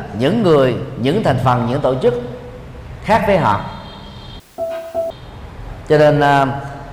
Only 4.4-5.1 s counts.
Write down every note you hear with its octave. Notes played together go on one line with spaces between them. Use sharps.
E5
E5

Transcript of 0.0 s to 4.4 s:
những người, những thành phần, những tổ chức khác với họ.